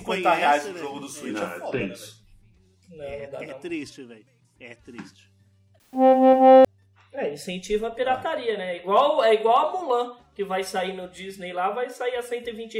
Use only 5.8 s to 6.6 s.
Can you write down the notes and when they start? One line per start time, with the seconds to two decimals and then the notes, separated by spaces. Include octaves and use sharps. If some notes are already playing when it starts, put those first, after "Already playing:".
5.96 C4
6.16 C4
6.36 C4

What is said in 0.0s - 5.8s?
conhece, reais no né? jogo do Switch Não, é foda, né, velho? Não, não dá, É não. triste, velho. É triste.